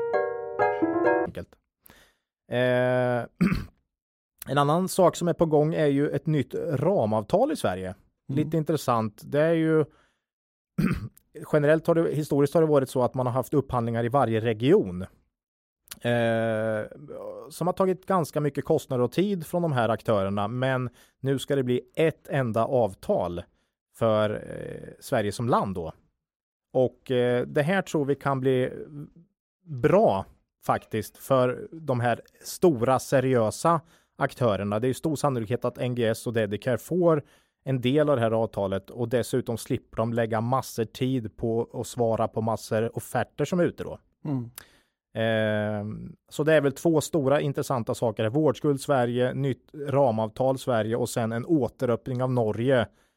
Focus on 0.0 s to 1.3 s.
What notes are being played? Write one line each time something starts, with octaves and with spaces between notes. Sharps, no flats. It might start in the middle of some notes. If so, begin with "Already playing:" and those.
Already playing: A#4
G4 B4 D5 F#5
G#4 B4 D5 F#5 A#5
E4
F4
F#4 B4 D5 F#5 A#5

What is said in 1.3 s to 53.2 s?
enkelt. Eh, en annan sak som är på gång är ju ett nytt ramavtal i Sverige. Mm. Lite intressant. Det är ju generellt har det historiskt har det varit så att man har haft upphandlingar i varje region. Eh, som har tagit ganska mycket kostnader och tid från de här aktörerna, men nu ska det bli ett enda avtal för eh, Sverige som land då. Och eh, det här tror vi kan bli bra faktiskt för de här stora seriösa aktörerna. Det är stor sannolikhet att NGS och Dedicare får en del av det här avtalet och dessutom slipper de lägga massor tid på att svara på massor offerter som är ute då. Mm. Eh, så det är väl två stora intressanta saker. Vårdskuld Sverige, nytt ramavtal Sverige och sen en återöppning av Norge